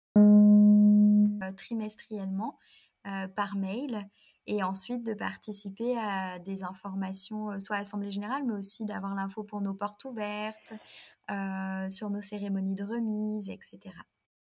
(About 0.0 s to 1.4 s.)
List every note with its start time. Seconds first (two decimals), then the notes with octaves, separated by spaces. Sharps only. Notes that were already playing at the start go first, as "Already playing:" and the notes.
0.16 G#3